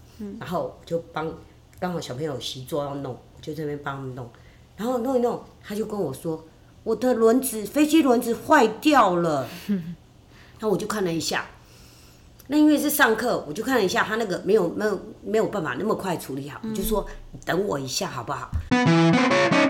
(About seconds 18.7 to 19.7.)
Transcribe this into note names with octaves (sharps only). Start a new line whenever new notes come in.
B3
E3
B3 C4
F4 C#5
C#4 D#4